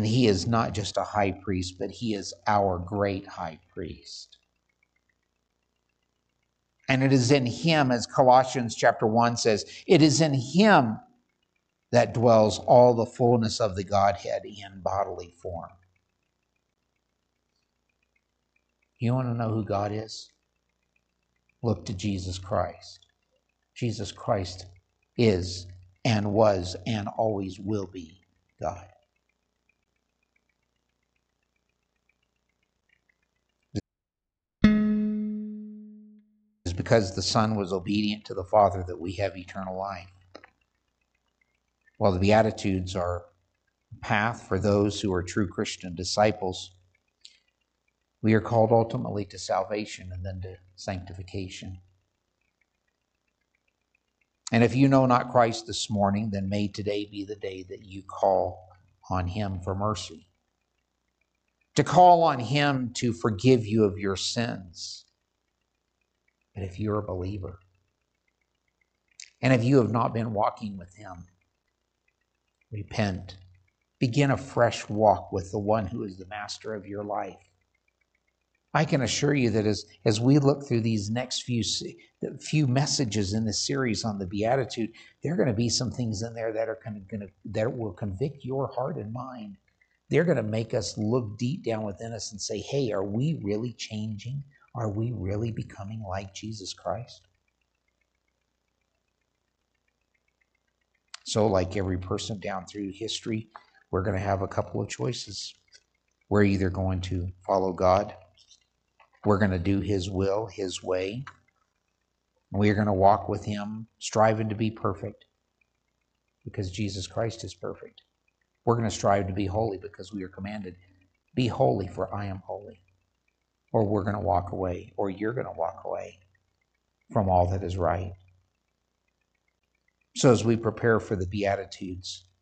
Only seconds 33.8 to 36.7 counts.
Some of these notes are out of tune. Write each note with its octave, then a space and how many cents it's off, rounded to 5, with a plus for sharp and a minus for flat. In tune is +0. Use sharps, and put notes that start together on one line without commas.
G#3 +35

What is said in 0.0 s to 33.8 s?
he is not just a high priest, but he is our great high priest. And it is in him, as Colossians chapter 1 says, it is in him that dwells all the fullness of the Godhead in bodily form. You want to know who God is? Look to Jesus Christ. Jesus Christ is and was and always will be God. It